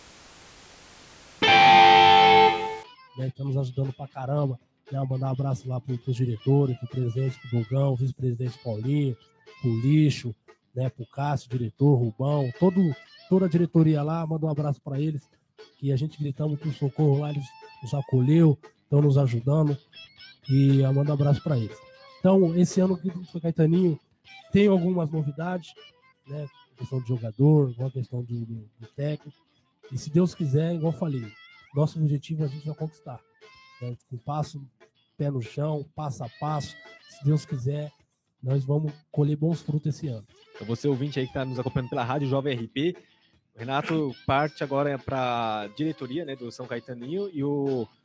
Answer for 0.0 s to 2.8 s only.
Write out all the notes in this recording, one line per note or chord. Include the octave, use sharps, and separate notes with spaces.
A4 G5